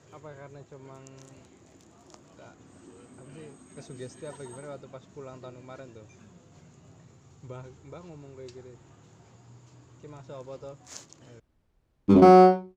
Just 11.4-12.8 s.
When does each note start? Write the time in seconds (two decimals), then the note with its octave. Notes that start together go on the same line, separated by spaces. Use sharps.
12.08 G2
12.15 F#2
12.22 F#3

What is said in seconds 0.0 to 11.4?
apa karena cuma nggak apa sih kesugesti apa gimana waktu pas pulang tahun kemarin tuh? Mbah mbah ngomong kayak gini. Ki masuk apa tuh